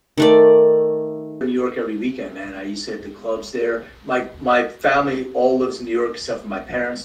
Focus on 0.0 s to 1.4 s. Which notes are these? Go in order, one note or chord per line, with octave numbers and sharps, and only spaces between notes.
D#3 A3 D5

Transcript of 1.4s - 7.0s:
to New York every weekend, man. I used to hit the clubs there. My my family all lives in New York except for my parents.